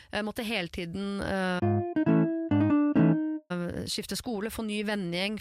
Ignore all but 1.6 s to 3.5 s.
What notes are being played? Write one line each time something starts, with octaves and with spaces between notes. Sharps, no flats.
G#2 F4
D#4
E3 A3 C#4 E4
G#2 D4
D#4
D4
E3 A3 C#4 D#4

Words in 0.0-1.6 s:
måtte hele tiden